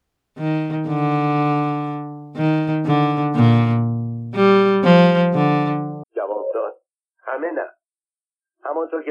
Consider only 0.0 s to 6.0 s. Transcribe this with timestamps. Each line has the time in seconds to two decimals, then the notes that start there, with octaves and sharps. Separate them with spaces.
0.38 D#3
0.88 D3
2.37 D#3
2.86 D3
3.35 A#2
4.35 G3
4.84 F3
5.34 D3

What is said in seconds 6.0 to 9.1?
جواب داد. همه نه. همانطور که